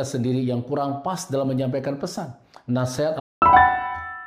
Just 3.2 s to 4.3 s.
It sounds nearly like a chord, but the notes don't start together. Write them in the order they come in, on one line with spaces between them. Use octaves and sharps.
E6 B5 G5 F#5 A6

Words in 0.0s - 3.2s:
sendiri yang kurang pas dalam menyampaikan pesan, nasihat